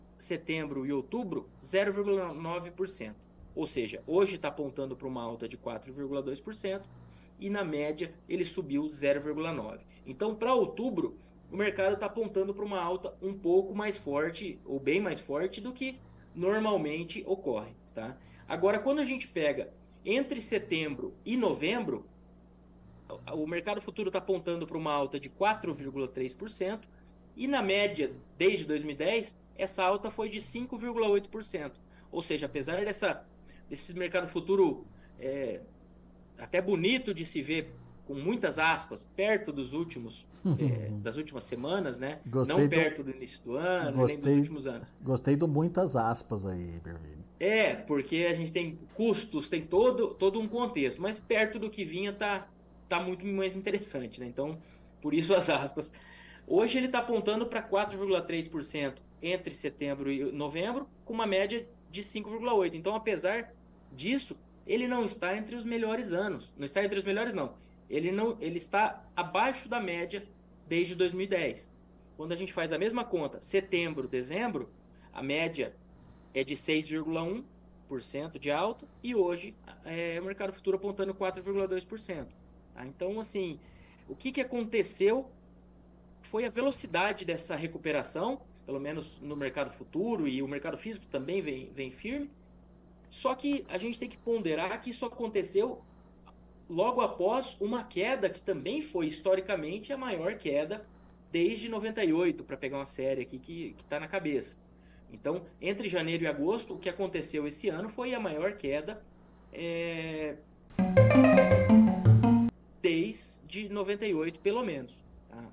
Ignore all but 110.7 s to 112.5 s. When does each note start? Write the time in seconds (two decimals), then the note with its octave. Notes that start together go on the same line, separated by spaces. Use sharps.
110.79 F#3
110.97 A2 C5
111.10 C4 D5
111.24 D#5
111.33 F#3 C5
111.51 G2 C5
111.69 A3
111.87 F#3
112.05 A2
112.23 A#3